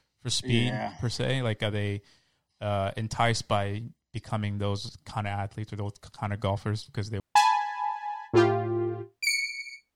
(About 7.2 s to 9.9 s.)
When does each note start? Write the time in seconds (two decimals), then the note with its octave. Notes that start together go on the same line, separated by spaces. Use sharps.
7.35 G#5 A5 B5
8.33 A2 F4 G4
9.23 C#7 D7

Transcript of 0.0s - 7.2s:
for speed Yeah. per se? Like, are they uh, enticed by becoming those kind of athletes or those kind of golfers because they